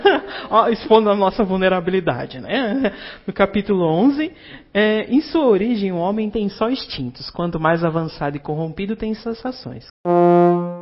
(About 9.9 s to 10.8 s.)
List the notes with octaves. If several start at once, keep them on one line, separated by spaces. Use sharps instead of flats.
F3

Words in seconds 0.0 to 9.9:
expondo a nossa vulnerabilidade, né? No capítulo 11, é, em sua origem o homem tem só instintos. Quanto mais avançado e corrompido tem sensações.